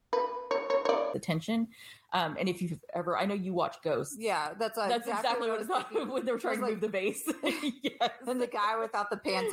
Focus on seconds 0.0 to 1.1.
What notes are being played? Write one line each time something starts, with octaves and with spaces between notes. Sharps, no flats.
B4
C#5
C#5
C#5
D5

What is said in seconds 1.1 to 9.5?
attention. Um, and if you've ever, I know you watch Ghosts. Yeah, that's, That's exactly, what I it's thinking. when they're trying to was move the base. yes. And the guy without the pants